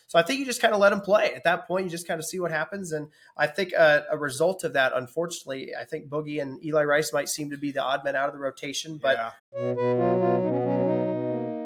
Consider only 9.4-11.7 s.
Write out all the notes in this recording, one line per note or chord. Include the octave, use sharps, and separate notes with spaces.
B2 C#5
B2 B4
F#3 F4
B2 F4
B2 D#4
C#4
B3
F#3 C#4
C#4
B2 D#4
B2
A#3